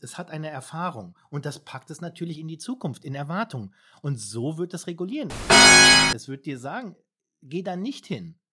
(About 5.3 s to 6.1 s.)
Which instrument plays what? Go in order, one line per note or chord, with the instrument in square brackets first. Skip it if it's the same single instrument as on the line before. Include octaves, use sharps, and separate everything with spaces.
[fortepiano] G#1 [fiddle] F#5 [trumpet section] G#5